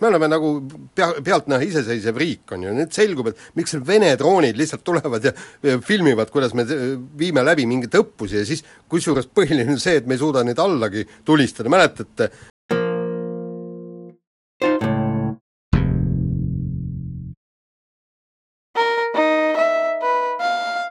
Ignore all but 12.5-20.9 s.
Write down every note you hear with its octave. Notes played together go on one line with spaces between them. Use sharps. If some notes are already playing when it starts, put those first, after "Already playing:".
F3 A#3
D#4 F4 C5
C#2 A2
F1 D#2 G#2
A#4
D#4
E5
B4
F5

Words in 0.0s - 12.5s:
Me oleme nagu pea, pealtnäha iseseisev riik, on ju, nüüd selgub, et miks need Vene droonid lihtsalt tulevad ja, ja filmivad, kuidas me viime läbi mingeid õppusi ja siis kusjuures põhiline on see, et me ei suuda neid allagi tulistada, mäletate,